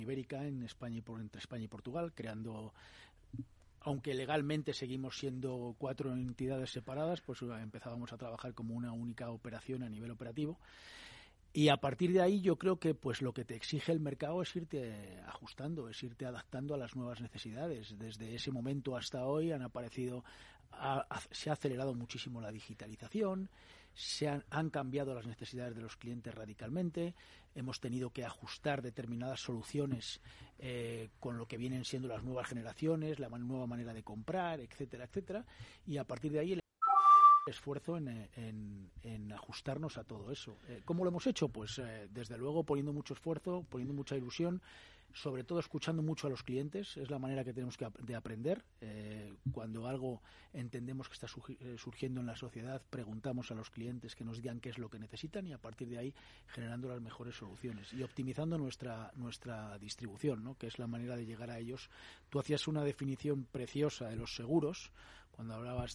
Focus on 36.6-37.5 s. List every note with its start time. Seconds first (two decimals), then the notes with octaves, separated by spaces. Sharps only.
36.82 E6
36.88 G5
36.94 D6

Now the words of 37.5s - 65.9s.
esfuerzo en, ajustarnos a todo eso. Eh, ¿Cómo lo hemos hecho? Pues eh, desde luego poniendo mucho esfuerzo, poniendo mucha ilusión, sobre todo escuchando mucho a los clientes, es la manera que tenemos que de aprender. Eh, cuando algo entendemos que está eh, surgiendo en la sociedad, preguntamos a los clientes que nos digan qué es lo que necesitan y a partir de ahí generando las mejores soluciones y optimizando nuestra, nuestra distribución, ¿no? que es la manera de llegar a ellos. Tú hacías una definición preciosa de los seguros cuando hablabas